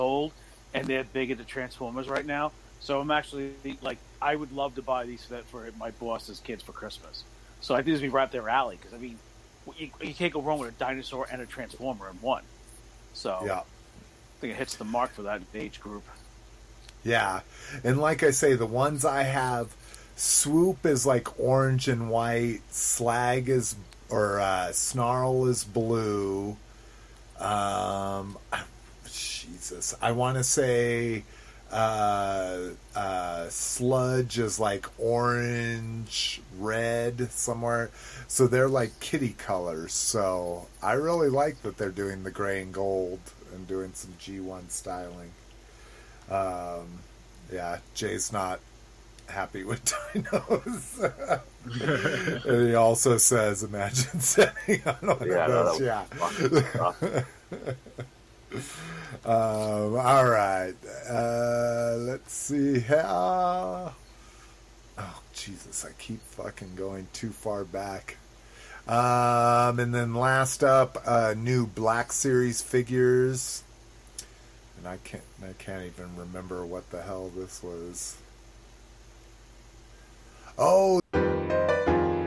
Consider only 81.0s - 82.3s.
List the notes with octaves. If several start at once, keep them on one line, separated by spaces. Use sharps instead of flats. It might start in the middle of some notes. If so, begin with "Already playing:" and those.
F2 D#3 G3 G4 B4
C5 D#5
B4 D5
F2 D#3 G3 F4 G#4